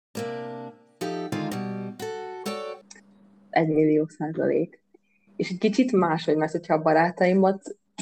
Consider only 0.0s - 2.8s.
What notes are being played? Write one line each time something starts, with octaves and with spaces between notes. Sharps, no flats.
C3 A#3 D4
F3 D#4 G4 A4 E5
D3 D#3 G#3 D#4 F4 F5
B2 G3
F#4 A4
F#4 A4 C#5 D5 G5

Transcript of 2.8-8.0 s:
egy millió százalék. És egy kicsit máshogy, mert hogyha a barátaimat,